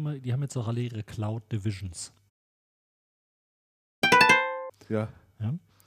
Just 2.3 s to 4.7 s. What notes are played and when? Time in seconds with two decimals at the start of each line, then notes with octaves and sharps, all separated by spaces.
4.03 G5
4.12 B4
4.21 A5
4.29 C5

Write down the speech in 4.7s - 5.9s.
Ja. Ja?